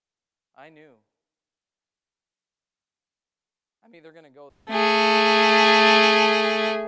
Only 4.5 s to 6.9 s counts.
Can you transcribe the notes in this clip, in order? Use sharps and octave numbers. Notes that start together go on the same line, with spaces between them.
A3 G#4